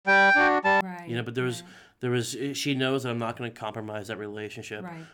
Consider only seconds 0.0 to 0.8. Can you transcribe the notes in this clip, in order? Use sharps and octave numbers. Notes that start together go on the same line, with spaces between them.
G3 G5
D4 F#4
G3 A5